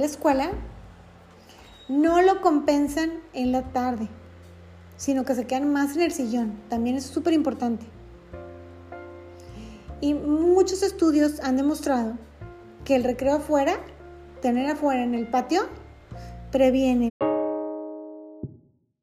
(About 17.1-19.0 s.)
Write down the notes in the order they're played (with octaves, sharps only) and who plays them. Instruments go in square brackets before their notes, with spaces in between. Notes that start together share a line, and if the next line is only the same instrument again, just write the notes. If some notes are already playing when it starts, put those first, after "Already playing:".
[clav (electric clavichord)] D#4 G#4 C#5